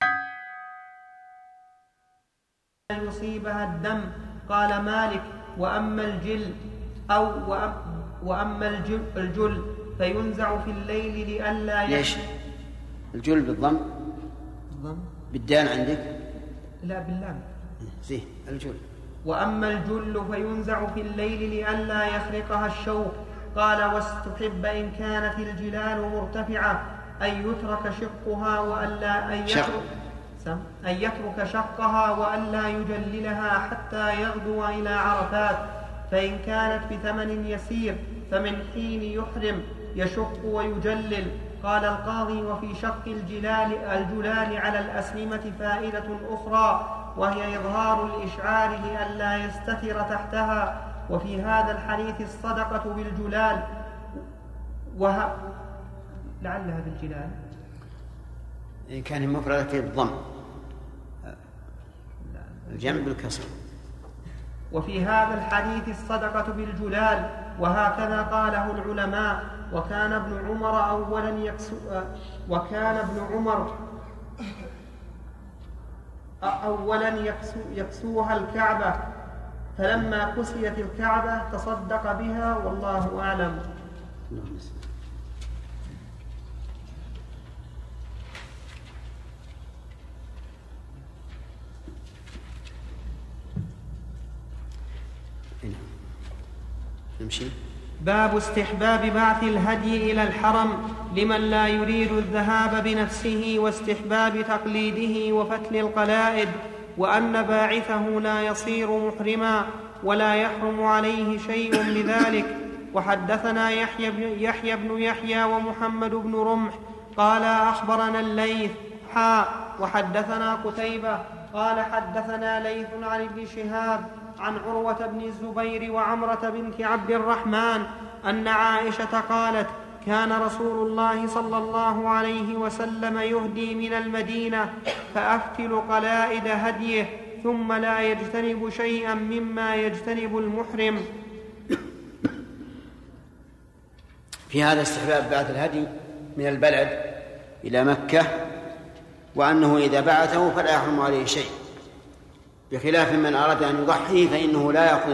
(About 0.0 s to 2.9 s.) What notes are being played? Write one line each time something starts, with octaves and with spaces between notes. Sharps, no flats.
F#5 D#6 G6 G#6 B6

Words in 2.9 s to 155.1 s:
يصيبها الدم. قال مالك وأما الجل أو وأما الجل, الجل فينزع في الليل لئلا ليش؟ الجل بالضم؟ بالضم. بالدال عندك؟ لا باللام. زين الجل. وأما الجل فينزع في الليل لئلا يخرقها الشوق قال واستحب إن كانت الجلال مرتفعة أن يترك شقها وألا أن يترك أن يترك شقها وألا يجللها حتى يغدو إلى عرفات. فإن كانت بثمن يسير فمن حين يحرم. يشق ويجلل. قال القاضي وفي شق الجلال الجلال على الأسلمة فائدة أخرى وهي إظهار الإشعار لئلا يستتر تحتها. وفي هذا الحديث الصدقة بالجلال. وه... لعلها بالجلال إن كان مفردة في الضم. الجمع بالكسر. وفي هذا الحديث الصدقة بالجلال وهكذا قاله العلماء. وكان ابن عمر أولا يكسو وكان ابن عمر أولا يكسو يكسوها الكعبة. فلما كسيت الكعبة تصدق بها والله أعلم. نمشي. باب استحباب بعث الهدي إلى الحرم لمن لا يريد الذهاب بنفسه واستحباب تقليده وفتل القلائد وأن باعثه لا يصير محرما ولا يحرم عليه شيء بذلك وحدثنا يحيى بن يحيى, بن يحيى ومحمد بن رمح قال أخبرنا الليث حاء وحدثنا قتيبة قال حدثنا ليث عن ابن شهاب عن عروة بن الزبير وعمرة بنت عبد الرحمن أن عائشة قالت كان رسول الله صلى الله عليه وسلم يهدي من المدينة فأفتل قلائد هديه ثم لا يجتنب شيئا مما يجتنب المحرم. في هذا استحباب بعث الهدي من البلد إلى مكة وأنه إذا بعثه فلا يحرم عليه شيء. بخلاف من أراد أن يضحي فإنه لا يأخذ